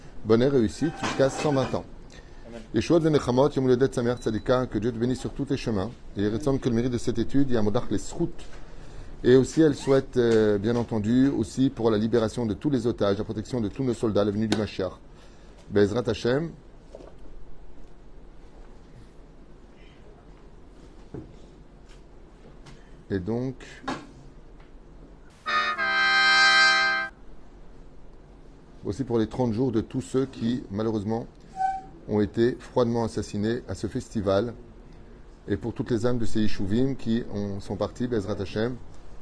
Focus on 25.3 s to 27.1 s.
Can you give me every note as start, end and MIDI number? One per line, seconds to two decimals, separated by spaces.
25.47 25.71 57
25.47 25.71 65
25.47 25.71 66
25.47 25.71 74
25.47 25.71 87
25.78 27.05 55
25.78 27.05 64
25.78 27.05 76
25.78 27.05 79
25.78 27.05 84
25.78 27.05 87